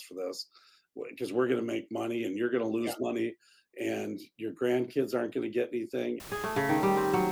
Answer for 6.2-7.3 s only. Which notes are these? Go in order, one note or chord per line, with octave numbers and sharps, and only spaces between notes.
G#4
A3
C#3
D#3
G3
C4
F#3